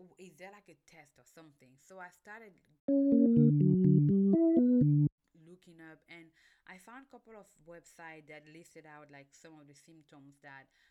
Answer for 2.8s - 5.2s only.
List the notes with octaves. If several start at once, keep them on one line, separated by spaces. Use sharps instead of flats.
C#4
A#3
D3
F#3
D3
G3
E4
B3
D3